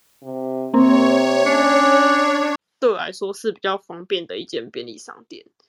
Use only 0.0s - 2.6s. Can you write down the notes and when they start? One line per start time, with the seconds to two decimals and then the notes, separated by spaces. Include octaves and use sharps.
0.23 C3
0.74 C3 A#3 C4 C#5
1.46 C#4 D4 C#7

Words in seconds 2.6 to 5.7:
对我来说是比较方便的一间便利商店，